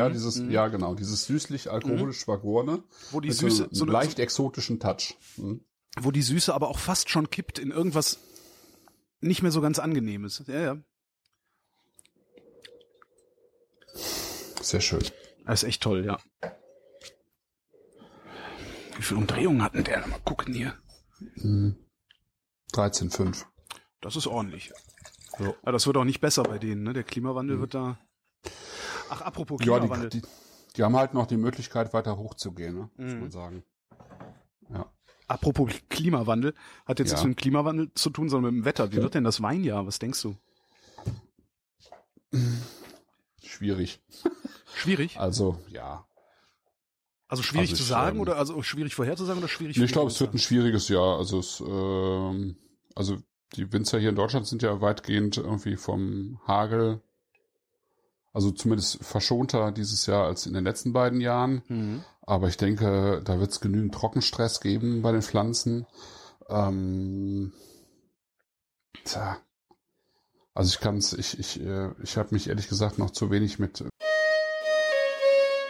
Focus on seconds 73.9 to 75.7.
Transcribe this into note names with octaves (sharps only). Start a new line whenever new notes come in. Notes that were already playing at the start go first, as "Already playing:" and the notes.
D#5
D#5
C#5
C#5